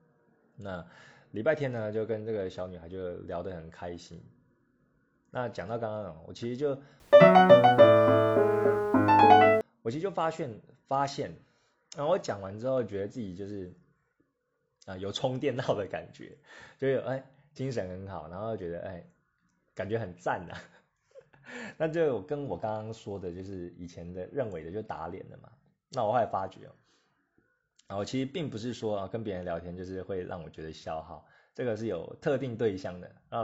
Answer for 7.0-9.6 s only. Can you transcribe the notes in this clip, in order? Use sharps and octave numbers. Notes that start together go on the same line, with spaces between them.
D5
F#3 E5
F#5
B2 D5
F#5
A2 D5
A2
G#3
G#3
G#2
A5
A3 G#5
F#5
E5